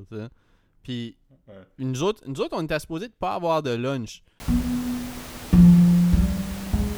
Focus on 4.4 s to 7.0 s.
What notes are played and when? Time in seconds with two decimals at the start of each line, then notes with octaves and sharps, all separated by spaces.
4.48 B3
5.53 F3
6.13 G3
6.73 G#3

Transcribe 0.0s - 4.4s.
tu sais. Puis Ouais. nous autres, nous autres, on était supposés de pas avoir de lunch.